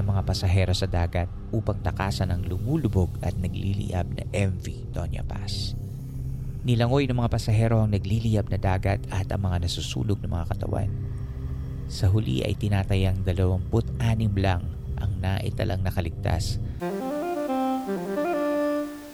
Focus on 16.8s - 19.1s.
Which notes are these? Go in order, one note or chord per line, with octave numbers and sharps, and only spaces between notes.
F3
G3
C4
D4
F4
D4
C4
G3
F3
G3
D4
F4
D4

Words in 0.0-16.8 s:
mga pasahero sa dagat upang takasan ang lumulubog at nagliliyab na MV Doña Paz. Nilangoy ng mga pasahero ang nagliliyab na dagat at ang mga nasusulog ng mga katawan. Sa huli ay tinatayang 26 lang ang naitalang nakaligtas